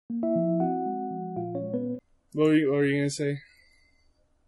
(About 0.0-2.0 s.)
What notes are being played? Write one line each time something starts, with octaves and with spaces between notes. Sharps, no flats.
A#3
E4 E5
F3
C4 F#4 F#5
G#3
F3
A#2 F4 F5
C#4 C#5
G#3
B3 B4